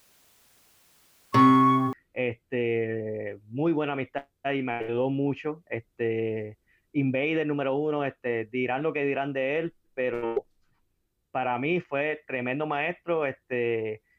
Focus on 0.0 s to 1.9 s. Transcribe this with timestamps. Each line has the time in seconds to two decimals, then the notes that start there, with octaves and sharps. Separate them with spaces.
1.34 C3 C#6